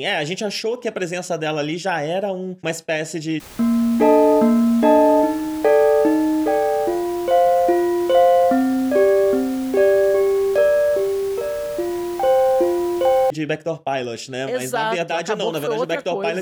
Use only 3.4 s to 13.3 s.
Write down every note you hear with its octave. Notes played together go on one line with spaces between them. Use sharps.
A#3
D4 A4 D#5 A5
A#3
D4 A4 D#5 A5
D#4
A4 D5 G5
D#4
A4 D5 G5
F4
C5 F5
F4
C5 F5
C4
G4 D5
C4
G4 D5
G4
A#4 D5
G4
A#4 D5
F4
C5 G5
F4
C5 G5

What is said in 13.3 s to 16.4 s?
de Backdoor Pilot, né? Mas na Exato, verdade não. Na verdade, o Backdoor coisa.